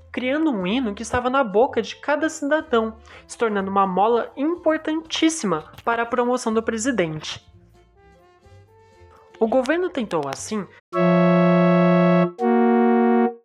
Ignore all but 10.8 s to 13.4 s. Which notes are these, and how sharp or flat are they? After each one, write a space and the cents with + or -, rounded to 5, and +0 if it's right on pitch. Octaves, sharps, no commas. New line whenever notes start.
F3 +0 C#5 +0 E5 +0
A#3 +0 F#4 +0